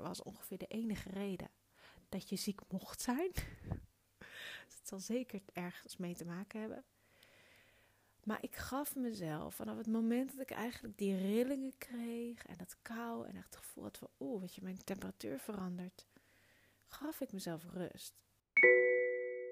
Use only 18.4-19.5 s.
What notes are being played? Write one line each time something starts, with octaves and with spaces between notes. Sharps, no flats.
C#7
F#4 B4 B6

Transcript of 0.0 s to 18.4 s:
was ongeveer de enige reden dat je ziek mocht zijn. dus het zal zeker ergens mee te maken hebben. Maar ik gaf mezelf vanaf het moment dat ik eigenlijk die rillingen kreeg en dat kou en echt het gevoel had van oeh, weet je, mijn temperatuur verandert, gaf ik mezelf rust.